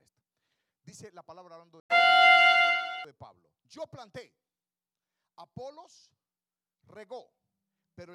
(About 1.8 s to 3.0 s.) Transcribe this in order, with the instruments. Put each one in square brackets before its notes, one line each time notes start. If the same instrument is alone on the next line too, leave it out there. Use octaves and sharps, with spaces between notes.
[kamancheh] F5 F#5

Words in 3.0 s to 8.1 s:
de Pablo. Yo planté, Apolos regó, pero